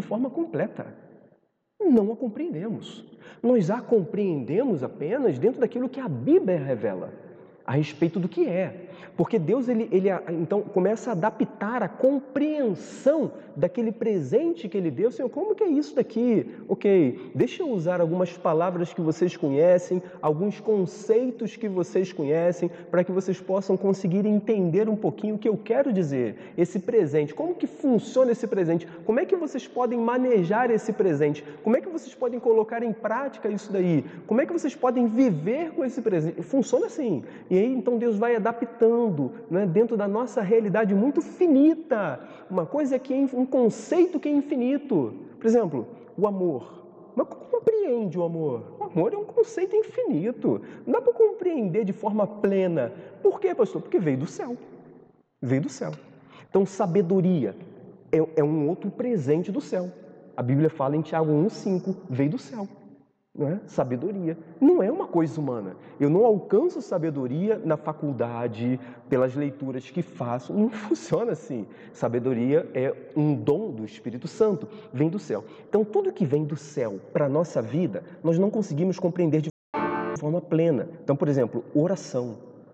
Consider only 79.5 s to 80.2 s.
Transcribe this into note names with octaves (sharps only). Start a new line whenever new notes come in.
A2 F3 A3 D4 A4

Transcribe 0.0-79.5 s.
forma completa. Não a compreendemos. Nós a compreendemos apenas dentro daquilo que a Bíblia revela a respeito do que é. Porque Deus ele, ele então começa a adaptar a compreensão daquele presente que ele deu. Senhor, como que é isso daqui? Ok, deixa eu usar algumas palavras que vocês conhecem, alguns conceitos que vocês conhecem, para que vocês possam conseguir entender um pouquinho o que eu quero dizer. Esse presente, como que funciona esse presente? Como é que vocês podem manejar esse presente? Como é que vocês podem colocar em prática isso daí? Como é que vocês podem viver com esse presente? Funciona assim. E aí então Deus vai adaptando né, dentro da nossa realidade muito finita. Uma coisa que é um conceito que é infinito. Por exemplo, o amor. Mas como compreende o amor? O amor é um conceito infinito. Não dá para compreender de forma plena. Por quê, pastor? Porque veio do céu. Veio do céu. Então, sabedoria é, é um outro presente do céu. A Bíblia fala em Tiago 1,5: veio do céu. Não é? Sabedoria. Não é uma coisa humana. Eu não alcanço sabedoria na faculdade, pelas leituras que faço. Não funciona assim. Sabedoria é um dom do Espírito Santo, vem do céu. Então, tudo que vem do céu para a nossa vida, nós não conseguimos compreender de